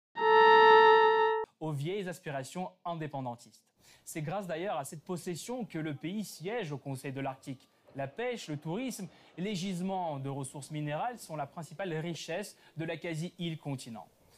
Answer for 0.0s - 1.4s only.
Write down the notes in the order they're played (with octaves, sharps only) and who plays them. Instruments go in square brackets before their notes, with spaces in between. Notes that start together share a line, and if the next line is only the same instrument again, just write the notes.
[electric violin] A4 A#5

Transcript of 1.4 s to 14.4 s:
aux vieilles aspirations indépendantistes. C'est grâce d'ailleurs à cette possession que le pays siège au Conseil de l'Arctique. La pêche, le tourisme, les gisements de ressources minérales sont la principale richesse de la quasi-île continent.